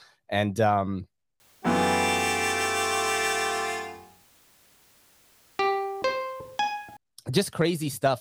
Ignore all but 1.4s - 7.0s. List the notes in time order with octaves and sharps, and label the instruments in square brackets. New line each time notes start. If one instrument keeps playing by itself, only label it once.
[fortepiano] F#2 E3 B3 [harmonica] A3 F4 G4
[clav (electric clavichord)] G4
C5
G#5